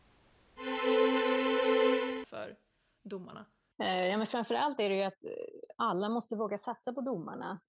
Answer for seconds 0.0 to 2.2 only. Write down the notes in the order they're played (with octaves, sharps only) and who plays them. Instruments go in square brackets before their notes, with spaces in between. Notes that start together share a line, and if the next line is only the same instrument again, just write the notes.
[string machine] C4 A4 B4 C6